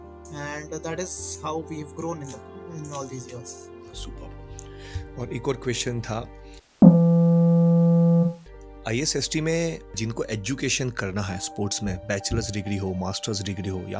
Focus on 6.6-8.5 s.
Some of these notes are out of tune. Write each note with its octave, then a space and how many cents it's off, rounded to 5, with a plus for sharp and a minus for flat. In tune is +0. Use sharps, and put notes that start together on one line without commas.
E3 +40